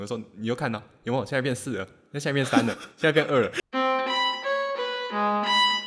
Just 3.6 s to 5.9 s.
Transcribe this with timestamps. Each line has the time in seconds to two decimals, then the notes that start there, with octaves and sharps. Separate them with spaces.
3.73 C4
4.07 B5
4.43 C#5
4.76 B4
5.12 G#3
5.44 B5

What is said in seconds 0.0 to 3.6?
我说你又看到有没有？现在变四了，那现在变三了，现在变二了。